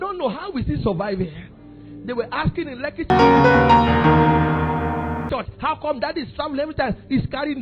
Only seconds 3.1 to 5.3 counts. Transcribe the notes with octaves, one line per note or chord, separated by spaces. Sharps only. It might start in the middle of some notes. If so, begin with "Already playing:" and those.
Already playing: D#2 C#3 F#3 F#4
C#4 A#4
C#3
B4
D#2
D#2 A#5
E1
D#3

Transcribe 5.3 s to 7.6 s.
Church, how come that is traveling every time? He's carrying